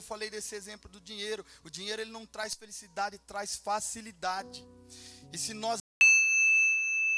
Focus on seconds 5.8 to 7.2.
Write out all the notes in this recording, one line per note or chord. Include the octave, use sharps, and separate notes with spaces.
E7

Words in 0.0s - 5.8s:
eu falei desse exemplo do dinheiro, o dinheiro ele não traz felicidade, traz facilidade. E se nós